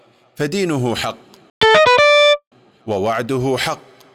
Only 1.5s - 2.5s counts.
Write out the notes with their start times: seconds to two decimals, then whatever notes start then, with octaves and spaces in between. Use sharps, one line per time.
1.63 A4
1.75 D#5
1.87 B4
1.98 D5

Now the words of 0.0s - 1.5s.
فدينه حق